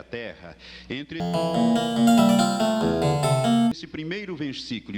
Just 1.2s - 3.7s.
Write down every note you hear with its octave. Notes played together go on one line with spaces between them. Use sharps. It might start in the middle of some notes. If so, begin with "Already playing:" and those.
Already playing: F2
E3
A#2
A#3
A#2
F5
G3 E5
D5
C4 F4
A3
E2
D3
C3 A4
A#3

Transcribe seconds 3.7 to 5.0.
esse primeiro versículo